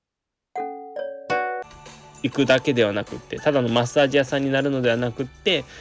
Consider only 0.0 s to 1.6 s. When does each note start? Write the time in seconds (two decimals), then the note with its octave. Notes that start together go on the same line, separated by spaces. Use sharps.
0.56 C#4 A4 F#5
0.96 C#5 D5
1.30 D4 F#4 B4 D5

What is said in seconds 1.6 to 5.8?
行くだけではなくってただのマッサージ屋さんになるのではなくって